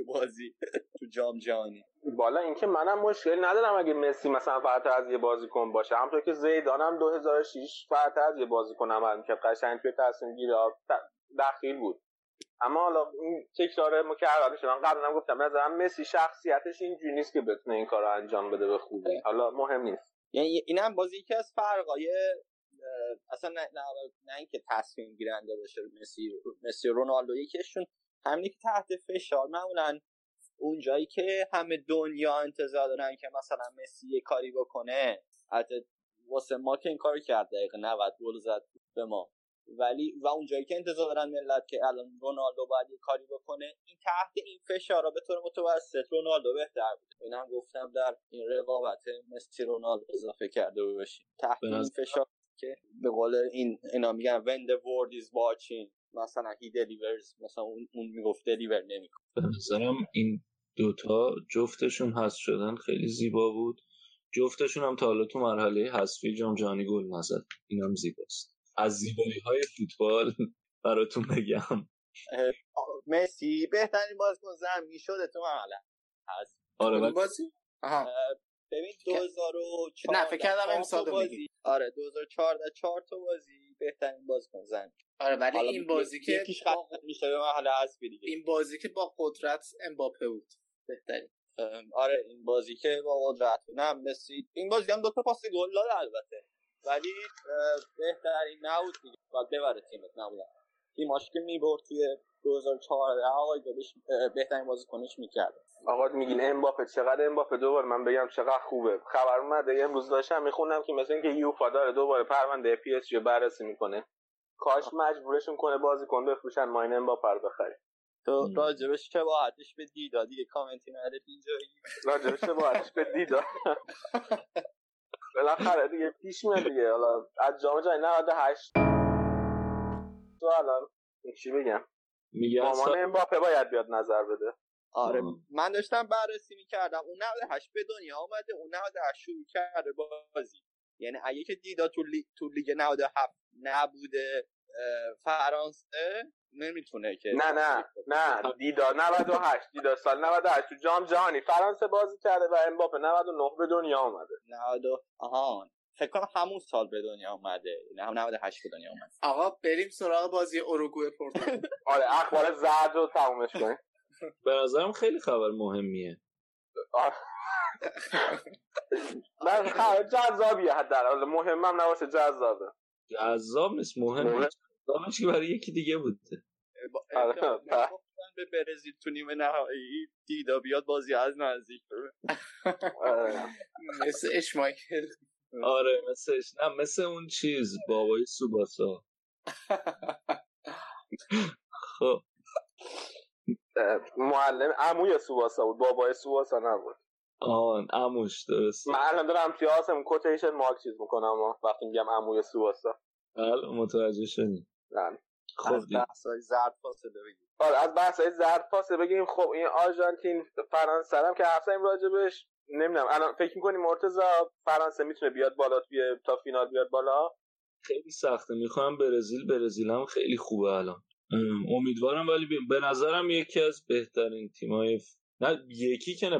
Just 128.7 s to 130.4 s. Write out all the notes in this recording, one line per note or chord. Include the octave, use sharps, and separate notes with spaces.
D#1 C#3 E4 D#5 D7